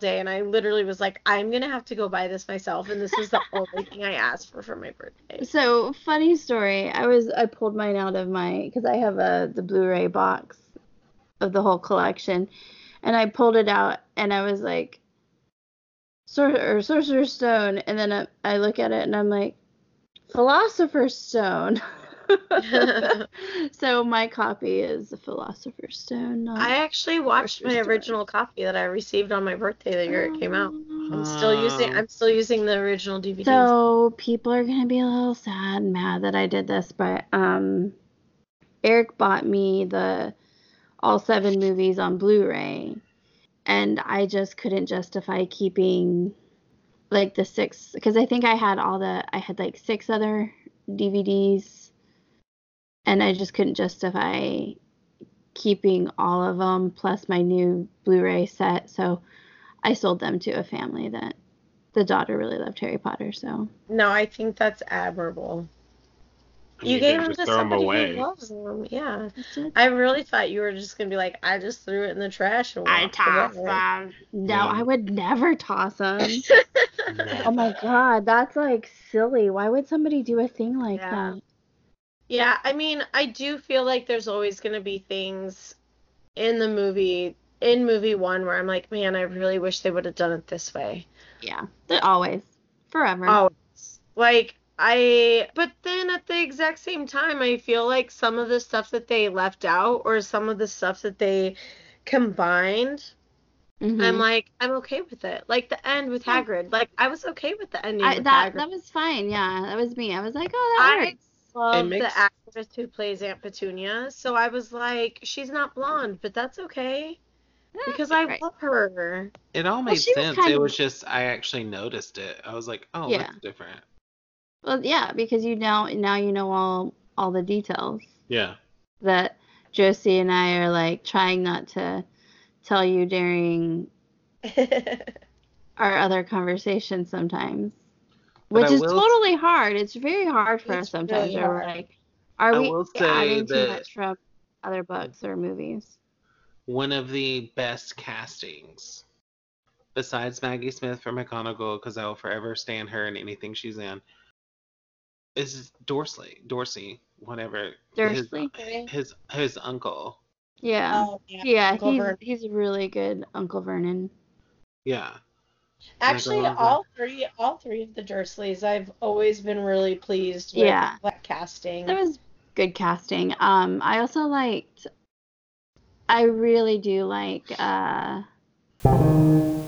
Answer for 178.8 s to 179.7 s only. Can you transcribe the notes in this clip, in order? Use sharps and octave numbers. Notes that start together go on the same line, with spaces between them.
C3
F3
D#3